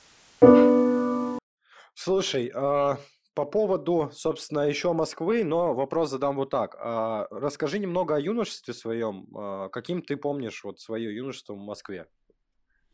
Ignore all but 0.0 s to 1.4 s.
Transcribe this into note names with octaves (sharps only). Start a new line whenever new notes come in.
B3 D4